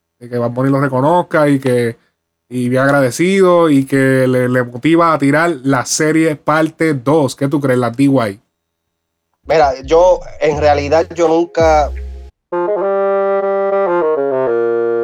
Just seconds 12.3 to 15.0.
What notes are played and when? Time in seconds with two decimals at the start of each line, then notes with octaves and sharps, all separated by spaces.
12.52 F3
12.67 G#3
12.77 F3
12.82 G3
13.42 G3
13.72 G3
13.87 F3
14.02 D#3
14.16 C#3
14.31 C3
14.47 A#2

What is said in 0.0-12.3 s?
que Bad Bunny lo reconozca y que y bien agradecido y que le, le motiva a tirar la serie parte 2. ¿Qué tú crees? La DY. Mira, yo en realidad yo nunca